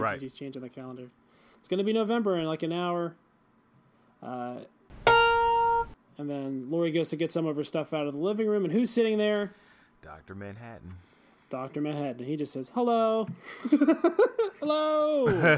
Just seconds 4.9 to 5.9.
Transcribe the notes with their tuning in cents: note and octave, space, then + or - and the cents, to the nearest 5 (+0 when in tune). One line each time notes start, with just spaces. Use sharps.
A#4 -5